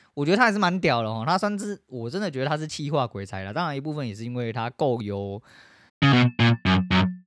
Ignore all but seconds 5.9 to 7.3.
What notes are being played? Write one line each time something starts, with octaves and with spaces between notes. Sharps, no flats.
C#3
B2
A#2
F#2
F#2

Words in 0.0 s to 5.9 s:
我觉得他还是蛮屌的哦，他算是我真的觉得他是企划鬼才了。当然一部分也是因为他够有